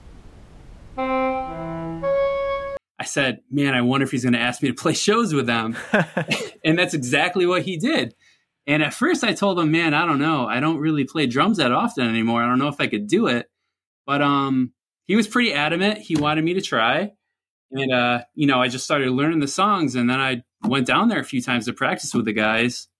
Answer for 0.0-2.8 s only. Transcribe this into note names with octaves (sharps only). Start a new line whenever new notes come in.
C4
E3
C#5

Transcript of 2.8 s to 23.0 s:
I said, "Man, I wonder if he's going to ask me to play shows with them." and that's exactly what he did. And at first, I told him, "Man, I don't know. I don't really play drums that often anymore. I don't know if I could do it." But um, he was pretty adamant. He wanted me to try. And, uh, you know, I just started learning the songs and then I went down there a few times to practice with the guys.